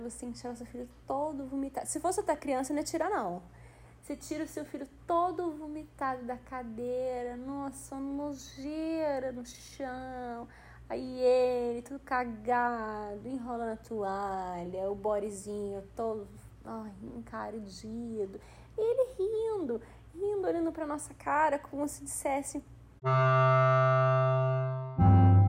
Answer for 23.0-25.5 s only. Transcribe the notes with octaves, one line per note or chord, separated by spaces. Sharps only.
C3
G2 F3 C4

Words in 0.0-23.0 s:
Você o seu filho todo vomitado. Se fosse outra criança, não ia tirar, não. Você tira o seu filho todo vomitado da cadeira, nossa, nojeira no chão. Aí ele, tudo cagado, enrolando a toalha, o borezinho todo ai, encardido. E ele rindo, rindo, olhando pra nossa cara, como se dissesse: